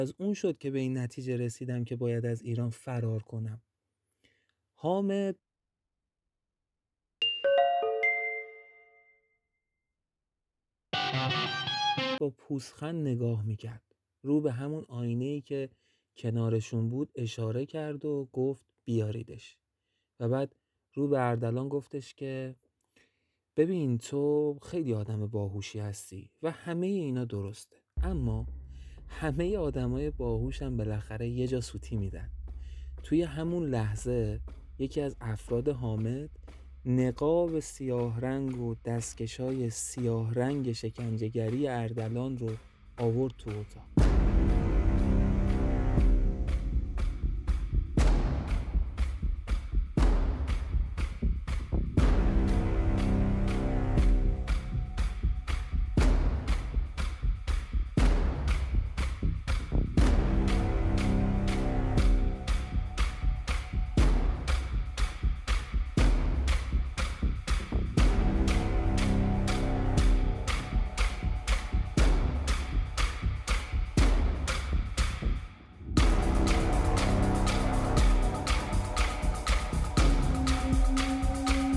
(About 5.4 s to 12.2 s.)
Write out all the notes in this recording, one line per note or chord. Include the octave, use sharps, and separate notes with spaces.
F7
C#5
F5
A4
C7
G4 F#5
C3
F#4 D5
G5
G#5
C4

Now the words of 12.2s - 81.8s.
با پوسخند نگاه می‌کرد. رو به همون آینه ای که کنارشون بود اشاره کرد و گفت بیاریدش. و بعد رو به اردلان گفتش که ببین تو خیلی آدم باهوشی هستی و همه اینا درسته اما همه آدمای باهوشم بالاخره یه جا سوتی میدن. توی همون لحظه یکی از افراد حامد نقاب سیاه رنگ و دستکشای سیاه رنگ شکنجهگری اردلان رو آورد تو اتاق.